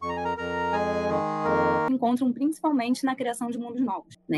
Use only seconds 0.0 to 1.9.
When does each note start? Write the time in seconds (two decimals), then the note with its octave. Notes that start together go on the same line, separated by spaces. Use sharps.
0.02 F2 C#6
0.09 A#5
0.17 G#5
0.24 A#4 A#5
0.37 F2 A#4 A#5
0.73 G#3 G#4 G#5
1.09 D#3 G#4
1.44 F2 A#3 A#4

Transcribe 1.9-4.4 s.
encontram principalmente na criação de mundos novos. Né?